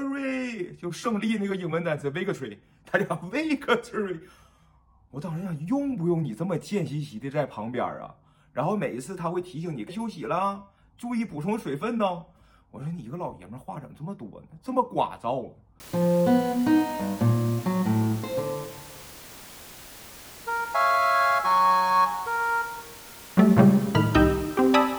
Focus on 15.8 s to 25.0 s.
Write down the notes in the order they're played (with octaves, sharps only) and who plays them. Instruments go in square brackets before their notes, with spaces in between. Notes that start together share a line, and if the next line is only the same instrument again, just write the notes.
[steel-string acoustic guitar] F3
B3
D#4
G2
A#2
F#3
A2
C5
D3
[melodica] A#4
C#5 E5 F5 G#5
F#3 F#4 G#5 C#6
A#4
[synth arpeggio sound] F#3 G3 A3
A#2 C#3 G3 G#3
A2 D#3 B5 F6
C2 D#4 G4 E6 G6
C4 G4
D5 G#5 A5 B5 D#6 E6